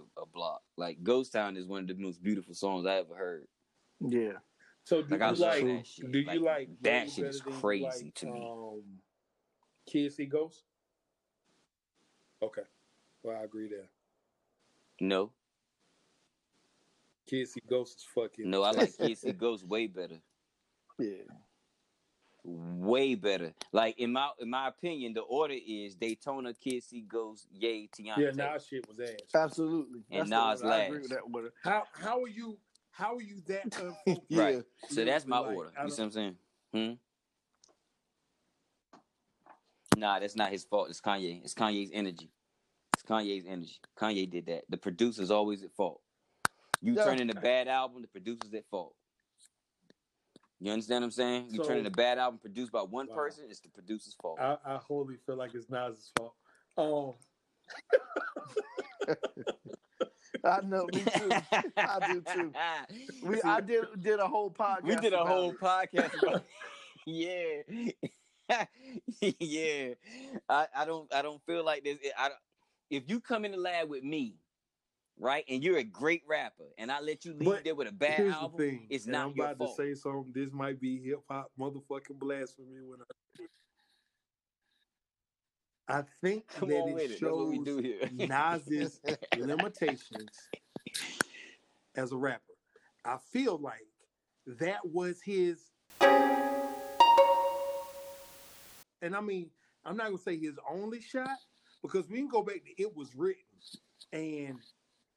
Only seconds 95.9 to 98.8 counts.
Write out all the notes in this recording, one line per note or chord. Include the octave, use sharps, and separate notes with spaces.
C4 C#4 G4 G#4
A#5
C#5